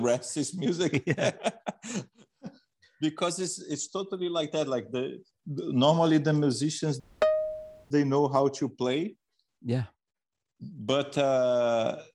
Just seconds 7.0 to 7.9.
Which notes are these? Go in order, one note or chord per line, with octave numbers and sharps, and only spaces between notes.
D#5